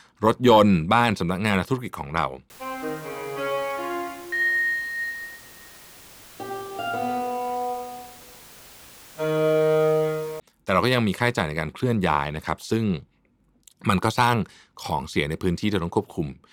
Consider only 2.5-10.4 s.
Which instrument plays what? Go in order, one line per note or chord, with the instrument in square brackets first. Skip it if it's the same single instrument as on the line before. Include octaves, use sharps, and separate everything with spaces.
[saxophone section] C4
D#3
C#3
C#4
F4
[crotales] A#6
[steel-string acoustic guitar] G4
F5
B3
[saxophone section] D#3